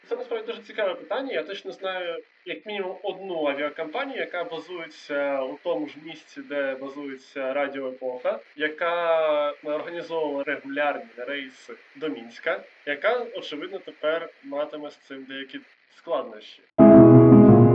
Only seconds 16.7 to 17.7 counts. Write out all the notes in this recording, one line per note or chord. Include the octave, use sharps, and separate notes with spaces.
G#3 E4 G#4
B2
B2
G#3
A#2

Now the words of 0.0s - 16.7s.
Це насправді дуже цікаве питання. Я точно знаю як мінімум одну авіакомпанію, яка базується у тому ж місці, де базується Радіо Епоха, яка організовувала регулярні рейси до Мінська, яка очевидно тепер матиме з цим деякі складнощі.